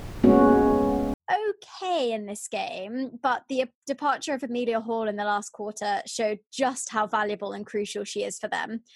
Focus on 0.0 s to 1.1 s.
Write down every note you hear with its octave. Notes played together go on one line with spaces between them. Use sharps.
G#3 A#3 B3 C#4 F#4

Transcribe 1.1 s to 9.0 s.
okay in this game, but the departure of Amelia Hall in the last quarter showed just how valuable and crucial she is for them.